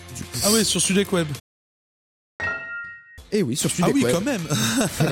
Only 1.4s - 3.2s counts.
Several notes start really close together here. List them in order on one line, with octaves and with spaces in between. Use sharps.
A#6 E7 F6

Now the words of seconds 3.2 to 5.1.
Et oui, sur Ah Studek oui, Web. quand même.